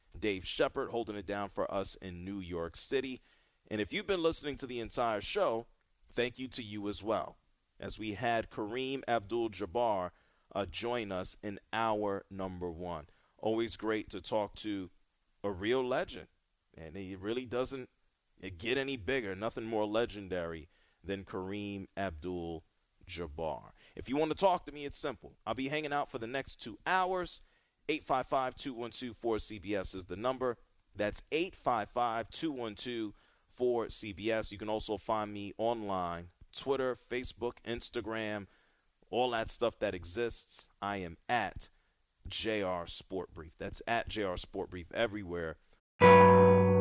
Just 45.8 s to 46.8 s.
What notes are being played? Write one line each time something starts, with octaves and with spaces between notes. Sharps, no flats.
G2 F#3 B4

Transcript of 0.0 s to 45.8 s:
Dave Shepard holding it down for us in New York City. And if you've been listening to the entire show, thank you to you as well, as we had Kareem Abdul Jabbar uh, join us in hour number one. Always great to talk to a real legend. And he really doesn't get any bigger, nothing more legendary than Kareem Abdul Jabbar. If you want to talk to me, it's simple. I'll be hanging out for the next two hours. 855 212 4CBS is the number. That's 855 212 4CBS. You can also find me online Twitter, Facebook, Instagram, all that stuff that exists. I am at JR Sport Brief. That's at JR Sport Brief everywhere